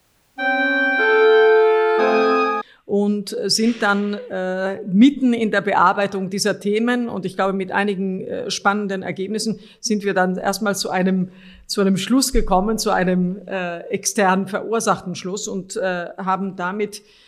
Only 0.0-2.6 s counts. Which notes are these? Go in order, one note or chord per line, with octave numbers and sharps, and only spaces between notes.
C4 C#4 G5
F4 A4
A3 C4 G#5 D#6